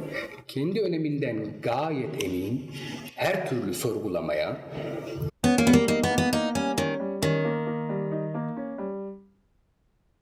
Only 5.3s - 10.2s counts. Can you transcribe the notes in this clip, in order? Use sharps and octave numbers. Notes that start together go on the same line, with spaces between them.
B3 C#4
A#3
G3 B3
A#3
A#3 D#4
B3
A#3
B3
A#3 D#4
G3 C#4
D#3 C#4
G3
D#3 C#4
A#3
A#3
G3
D#4
A#3
C#4
G3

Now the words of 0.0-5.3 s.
kendi öneminden gayet emin, her türlü sorgulamaya,